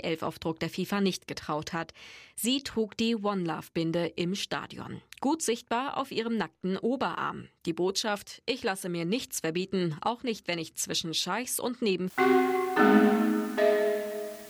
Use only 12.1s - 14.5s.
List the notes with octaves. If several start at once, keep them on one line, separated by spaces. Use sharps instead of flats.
C4 F#4 G4 F#5
G#3 A3 B3 C4 D#4 G#4
G#4 D#5 E5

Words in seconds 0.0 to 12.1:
11 auf Druck der FIFA nicht getraut hat. Sie trug die One Love Binde im Stadion. Gut sichtbar auf ihrem nackten Oberarm. Die Botschaft, ich lasse mir nichts verbieten, auch nicht, wenn ich zwischen Scheichs und neben